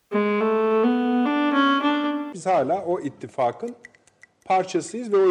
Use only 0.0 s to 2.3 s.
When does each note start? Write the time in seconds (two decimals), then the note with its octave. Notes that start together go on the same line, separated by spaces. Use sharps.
0.12 G#3
0.40 A3
0.83 B3
1.26 D4
1.53 C#4
1.82 D4